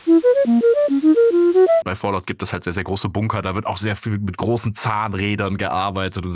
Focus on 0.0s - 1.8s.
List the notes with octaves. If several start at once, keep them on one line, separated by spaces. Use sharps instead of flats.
E4
B4
C#5
A#3
A#4
D5
C#4
D#4
A#4
F4
F#4
E5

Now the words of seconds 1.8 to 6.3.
bei Fallout gibt es halt sehr, sehr große Bunker, da wird auch sehr viel mit großen Zahnrädern gearbeitet und